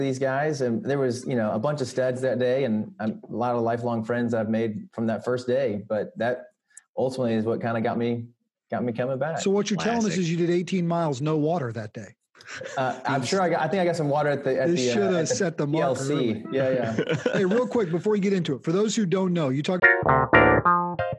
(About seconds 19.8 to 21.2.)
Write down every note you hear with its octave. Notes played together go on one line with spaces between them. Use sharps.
F4 F#4 A#4 C#5
D2 C3
A1 D2 D3 A#3 D4 A#4
F3
C5 D#5 F5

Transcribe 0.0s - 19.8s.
these guys, and there was you know a bunch of studs that day, and a lot of lifelong friends I've made from that first day. But that ultimately is what kind of got me got me coming back. So what you're classic. telling us is you did 18 miles no water that day. Uh, I'm sure I got. I think I got some water at the. At they the, should have uh, set the. PLC. Yeah, yeah. hey, real quick before you get into it, for those who don't know, you talk